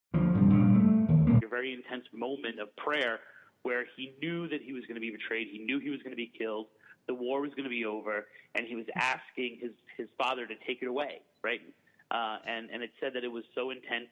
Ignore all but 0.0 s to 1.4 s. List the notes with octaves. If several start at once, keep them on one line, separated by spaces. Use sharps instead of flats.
D2 F3
G2 C3
G2 A#2 C#3
A3
D#2
A#2 G#3 A#3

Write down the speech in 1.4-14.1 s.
a very intense moment of prayer where he knew that he was going to be betrayed. He knew he was going to be killed. The war was going to be over, and he was asking his his father to take it away, right? Uh, and and it said that it was so intense